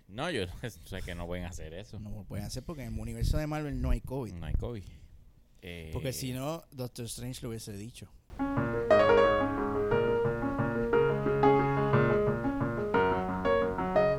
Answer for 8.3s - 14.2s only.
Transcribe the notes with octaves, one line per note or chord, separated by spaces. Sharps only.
C#4
A#2
A#3
G#2 D#5
C#5
G#3 A#4
C#5
G#2
C#4
G#2
G#3
A#2 A#4
A#3
A#2
C#4
A#2
A#3
C#3 A#4
G#3
C#3
C#4 G#4
C#3
G#3
A#2
G#3
A#2
C#4
A#2
G#3
F#2 A#4
F#3
F#2
A#3 C#5
F#2
F#3
C#3 D#5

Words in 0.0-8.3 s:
No, yo sé que no pueden hacer eso. No lo pueden hacer porque en el universo de Marvel no hay COVID. No hay COVID. Eh, Porque si no, Doctor Strange lo hubiese dicho.